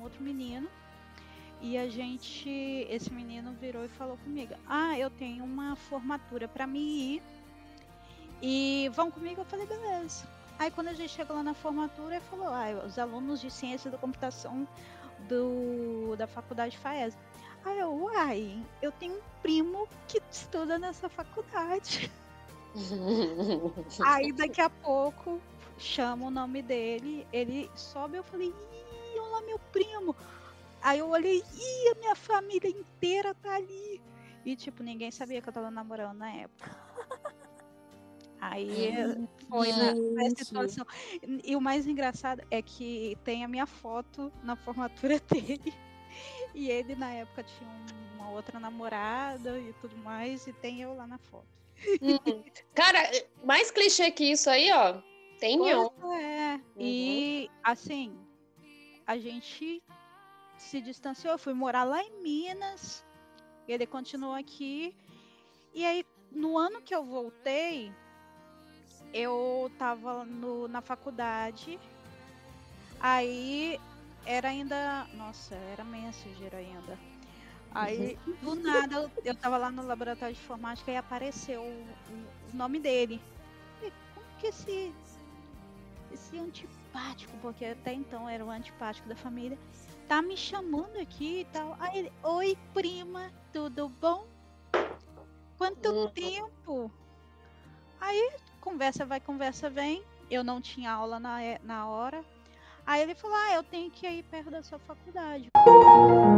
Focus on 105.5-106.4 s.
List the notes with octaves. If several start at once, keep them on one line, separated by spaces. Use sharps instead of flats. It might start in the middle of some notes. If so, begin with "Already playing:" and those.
G#5
F3 A#4 A#5
A#5
G#5
A#2
F5
G#3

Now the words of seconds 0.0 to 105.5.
outro menino. E a gente, esse menino virou e falou comigo: Ah, eu tenho uma formatura pra mim ir. E vão comigo? Eu falei: Beleza. Aí quando a gente chegou lá na formatura, ele falou: Ah, os alunos de ciência da computação do, da faculdade FAES. Aí eu, uai, eu tenho um primo que estuda nessa faculdade. Aí daqui a pouco chama o nome dele, ele sobe, eu falei, ih, olha lá meu primo. Aí eu olhei, ih, a minha família inteira tá ali. E tipo, ninguém sabia que eu tava namorando na época. Aí foi na, situação. E o mais engraçado é que tem a minha foto na formatura dele. E ele na época tinha uma outra namorada e tudo mais, e tem eu lá na foto. Hum. Cara, mais clichê que isso aí, ó. Tem. Pois é. E assim, a gente se distanciou, eu fui morar lá em Minas, ele continuou aqui. E aí, no ano que eu voltei, eu tava no, na faculdade. Aí era ainda. Nossa, era Messenger ainda. Aí, do nada, eu, eu tava lá no laboratório de informática e apareceu o, o- nome dele. E como que esse, esse antipático, porque até então era o antipático da família, tá me chamando aqui e tal. Aí ele, oi prima, tudo bom? Quanto tempo? Aí conversa vai, conversa vem. Eu não tinha aula na, e- na hora. Aí ele falou: Ah, eu tenho que ir perto da sua faculdade.